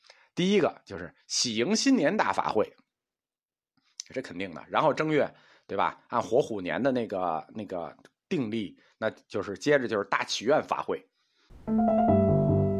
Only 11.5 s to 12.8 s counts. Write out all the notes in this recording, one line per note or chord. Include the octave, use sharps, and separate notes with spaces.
A3
F5
A3 E5
F5
G2 E5
G1
G2